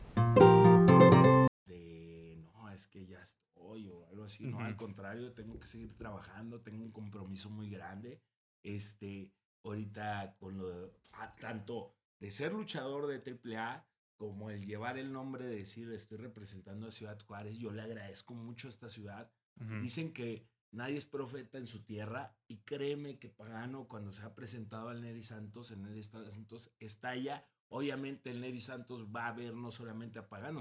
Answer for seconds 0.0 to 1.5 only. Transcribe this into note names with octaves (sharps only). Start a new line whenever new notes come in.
A#2
C5
F3 G4 A#4
F3
C3 A4 C5
A4 C5
C3 A#4 D5
A4 C5